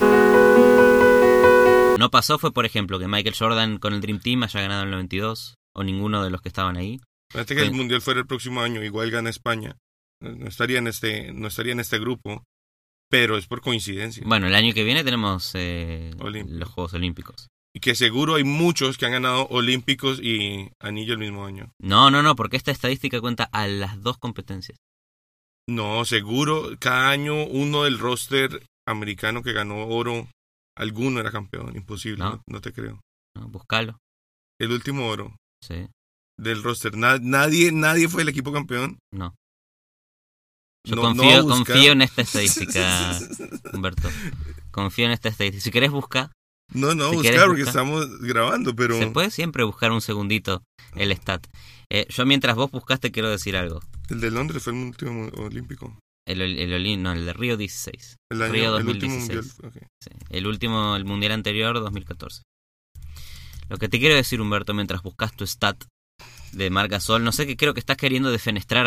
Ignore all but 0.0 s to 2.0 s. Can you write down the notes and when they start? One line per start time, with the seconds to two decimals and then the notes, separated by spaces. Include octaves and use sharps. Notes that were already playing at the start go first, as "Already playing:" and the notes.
Already playing: G#3 B3 F#4
0.12 F#4
0.34 B4
0.56 B3
0.78 B4
1.01 B4
1.22 F#4
1.44 B4
1.66 F#4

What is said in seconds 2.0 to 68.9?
no pasó fue, por ejemplo, que Michael Jordan con el Dream Team haya ganado en el 92 o ninguno de los que estaban ahí. Fíjate que el Fue- Mundial fuera el próximo año, igual gana España. No estaría en este, no estaría en este grupo, pero es por coincidencia. Bueno, el año que viene tenemos eh, los Juegos Olímpicos. Y que seguro hay muchos que han ganado Olímpicos y Anillo el mismo año. No, no, no, porque esta estadística cuenta a las dos competencias. No, seguro cada año uno del roster americano que ganó oro, alguno era campeón, imposible, No. no, no te creo. ¿no? Buscalo. El último oro Sí, del roster, na- nadie, nadie fue el equipo campeón. no. Yo No- confío, confío en esta estadística, Humberto. Confío en esta estadística. Si querés buscar, No, no, Si buscar porque buscar. estamos grabando, pero se puede siempre buscar un segundito el stat. Eh, yo mientras vos buscaste quiero decir algo. el de Londres fue el último olímpico. El, el, el no, el de Río 16. El, año, Río el último 2016. mundial. Sí, el último, el mundial anterior, 2014. Lo que te quiero decir, Humberto, mientras buscas tu stat de Marc Gasol, no sé qué creo que estás queriendo defenestrar